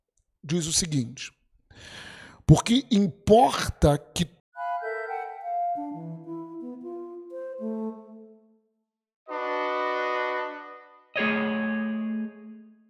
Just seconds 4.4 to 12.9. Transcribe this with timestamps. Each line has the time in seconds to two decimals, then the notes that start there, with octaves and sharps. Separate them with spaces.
4.54 F5 G#5 B5 F#6
4.81 A4 A#4 E5 G6
5.08 F#5 G5 A5
5.42 F5
5.76 D4
5.94 E3
6.25 E4
6.61 B3
6.82 F4
7.32 C5
7.60 A3
9.29 D4 F#4 B4 D#5
11.16 A3 G#4 C#5 D#5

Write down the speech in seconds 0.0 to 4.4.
diz o seguinte: Porque importa que